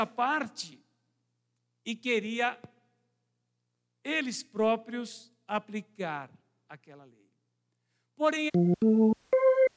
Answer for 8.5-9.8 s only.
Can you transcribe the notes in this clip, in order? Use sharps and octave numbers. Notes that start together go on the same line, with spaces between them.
F3
A3
C5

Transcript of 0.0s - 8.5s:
parte e queria eles próprios aplicar aquela lei. Porém,